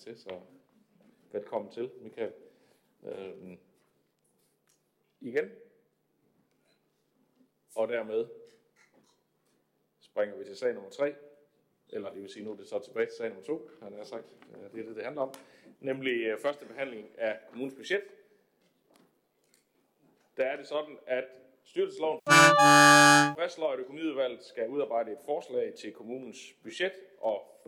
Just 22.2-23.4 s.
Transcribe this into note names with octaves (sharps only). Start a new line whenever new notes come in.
D3 E3 D4 D5
D3 G#5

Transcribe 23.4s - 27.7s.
fastslår, at økonomiudvalget skal udarbejde et forslag til kommunens budget og